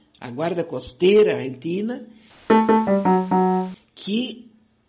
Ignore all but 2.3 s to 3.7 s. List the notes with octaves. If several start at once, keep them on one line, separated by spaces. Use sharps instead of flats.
A3
A3
G3
F#3
F#3